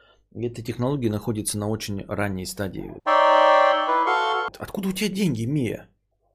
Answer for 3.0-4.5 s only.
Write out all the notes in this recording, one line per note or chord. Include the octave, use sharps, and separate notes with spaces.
D#4 C#5 D5 E5 G5 C6
E4 B4
F#4 A4 F5 C6 C#6